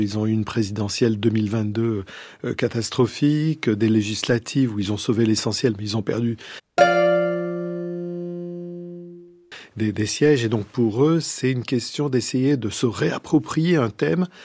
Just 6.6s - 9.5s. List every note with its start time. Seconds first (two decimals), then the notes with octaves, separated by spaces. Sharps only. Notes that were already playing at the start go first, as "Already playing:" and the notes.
6.78 F3 D5 F5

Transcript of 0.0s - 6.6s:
Ils ont eu une présidentielle 2022 euh, catastrophique, des législatives où ils ont sauvé l'essentiel, mais ils ont perdu